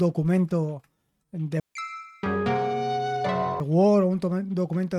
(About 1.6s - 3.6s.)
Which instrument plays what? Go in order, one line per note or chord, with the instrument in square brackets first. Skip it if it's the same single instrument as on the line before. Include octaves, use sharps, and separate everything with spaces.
[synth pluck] E6 C7 D7
[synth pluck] F#2 G3 [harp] G#4
[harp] C3 D7 [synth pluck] A#3 [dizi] F#5
[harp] F#1 C#3 C6 [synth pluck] D5 E5